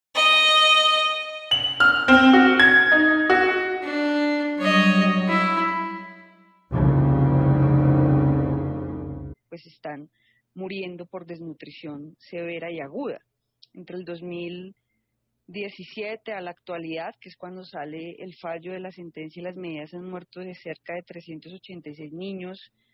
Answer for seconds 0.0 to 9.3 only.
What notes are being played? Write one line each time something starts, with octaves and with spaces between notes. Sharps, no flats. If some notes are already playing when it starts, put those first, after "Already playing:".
D#5
F#7
F6
C4
F#4
G#6
D#4
F#4
D4
F#3 G3 C#5 D#5
E4
F1 C2 C#3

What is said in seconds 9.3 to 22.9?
pues están muriendo por desnutrición severa y aguda. Entre el 2017 a la actualidad, que es cuando sale el fallo de la sentencia y las medidas, han muerto cerca de 386 niños